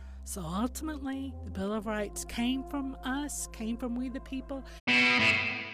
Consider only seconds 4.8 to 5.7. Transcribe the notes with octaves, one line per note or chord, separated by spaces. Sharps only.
B2
A2